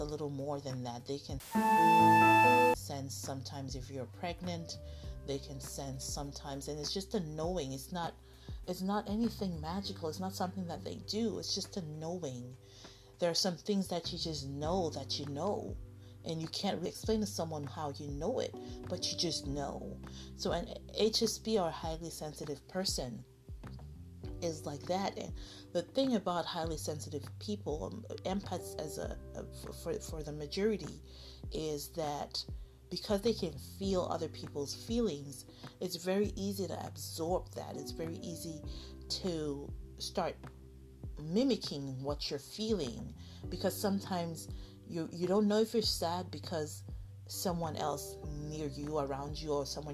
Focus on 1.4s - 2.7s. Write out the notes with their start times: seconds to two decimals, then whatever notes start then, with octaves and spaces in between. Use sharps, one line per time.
1.54 A3 A5
1.76 E3
1.99 A2
2.21 E4
2.44 B3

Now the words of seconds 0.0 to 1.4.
a little more than that. They can